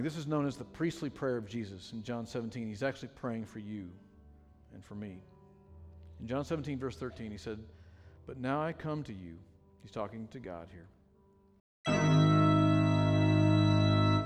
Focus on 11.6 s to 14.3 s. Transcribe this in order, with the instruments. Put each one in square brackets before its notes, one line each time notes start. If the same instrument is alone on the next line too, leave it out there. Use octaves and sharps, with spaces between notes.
[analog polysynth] G#1 D#3 E5 B6